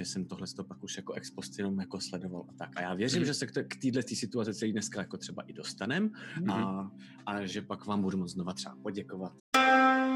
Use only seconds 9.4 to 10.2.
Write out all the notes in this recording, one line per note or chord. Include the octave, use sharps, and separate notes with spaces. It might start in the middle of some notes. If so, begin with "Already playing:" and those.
C4